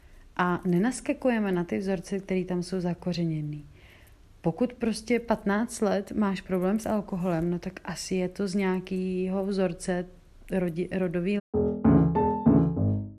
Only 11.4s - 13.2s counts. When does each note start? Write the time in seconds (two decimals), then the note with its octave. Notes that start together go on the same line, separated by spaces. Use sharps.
11.54 E1
11.85 D2 C#3 E3
12.15 E1 A5
12.46 D2 C#3 E3
12.76 G#1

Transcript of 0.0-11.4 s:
A nenaskakujeme na ty vzorce, které tam jsou zakořeněný. Pokud prostě 15 let máš problém s alkoholem, no tak asi je to z nějakého vzorce rodi, rodové